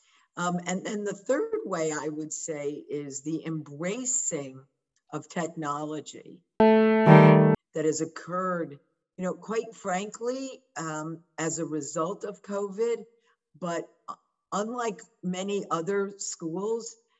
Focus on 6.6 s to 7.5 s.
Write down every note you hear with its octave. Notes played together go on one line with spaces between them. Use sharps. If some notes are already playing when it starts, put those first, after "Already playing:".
Already playing: A3
D#3 G3 A3